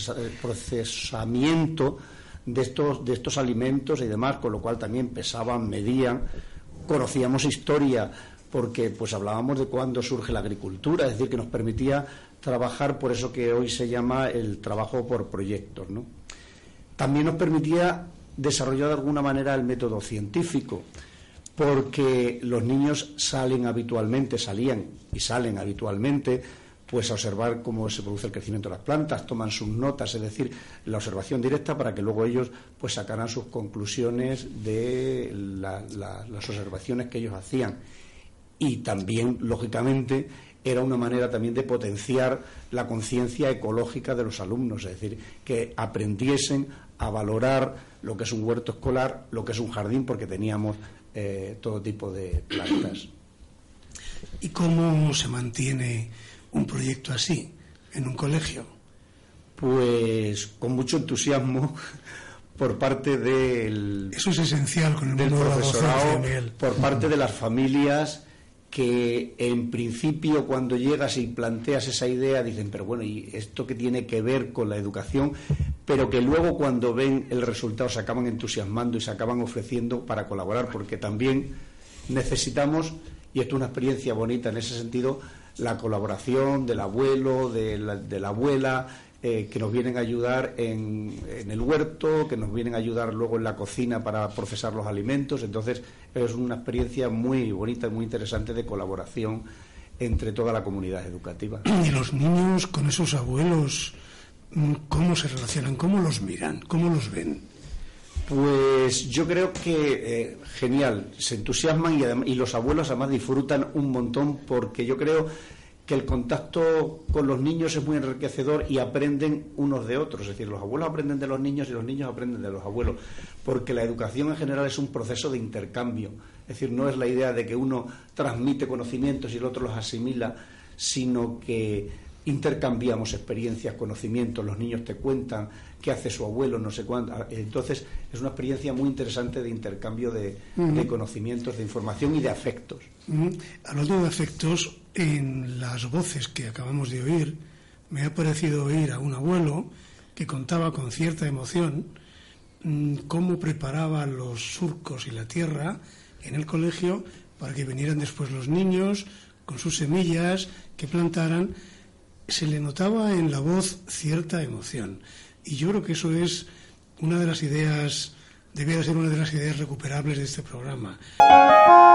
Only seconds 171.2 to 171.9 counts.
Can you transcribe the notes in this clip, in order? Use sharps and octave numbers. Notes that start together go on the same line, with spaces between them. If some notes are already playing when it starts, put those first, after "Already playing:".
Already playing: F5 G#5
C#4 F#5
D#5
F4